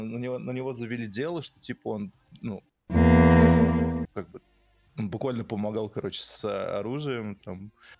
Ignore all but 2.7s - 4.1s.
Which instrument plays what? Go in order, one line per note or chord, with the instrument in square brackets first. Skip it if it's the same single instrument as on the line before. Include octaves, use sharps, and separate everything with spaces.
[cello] E2 A#3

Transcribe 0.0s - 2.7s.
на него, на него завели дело, что типа он, ну,